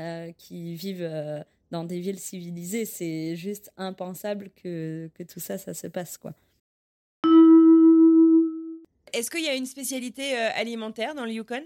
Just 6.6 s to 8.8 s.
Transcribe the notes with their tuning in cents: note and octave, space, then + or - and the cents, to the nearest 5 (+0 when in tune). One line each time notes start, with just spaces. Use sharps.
E4 -20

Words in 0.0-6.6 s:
qui vivent dans des villes civilisées, c'est juste impensable que, que tout ça, ça se passe, quoi.